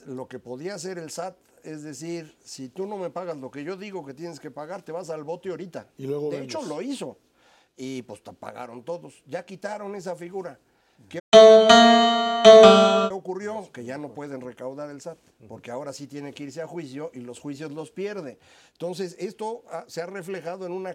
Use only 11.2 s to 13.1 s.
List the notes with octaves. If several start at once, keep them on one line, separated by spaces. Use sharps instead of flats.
A3
A#3
A3
G3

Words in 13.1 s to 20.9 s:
ocurrió? Que ya no pueden recaudar el SAT, porque ahora sí tiene que irse a juicio y los juicios los pierde. Entonces, esto se ha reflejado en una